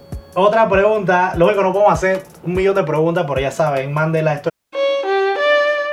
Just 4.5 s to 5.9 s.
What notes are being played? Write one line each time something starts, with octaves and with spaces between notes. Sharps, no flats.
C#5
G4
D5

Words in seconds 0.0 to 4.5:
Otra pregunta, lógico no podemos hacer un millón de preguntas, pero ya saben, mándela, esto